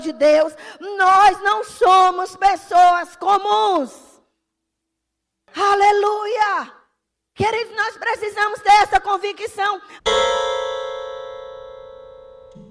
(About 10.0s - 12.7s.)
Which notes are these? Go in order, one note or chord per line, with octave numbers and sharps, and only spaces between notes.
A4 A#4 C5 C#5 F5 B5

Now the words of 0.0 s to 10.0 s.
de Deus. Nós não somos pessoas comuns. Aleluia! Queridos, nós precisamos ter essa convicção.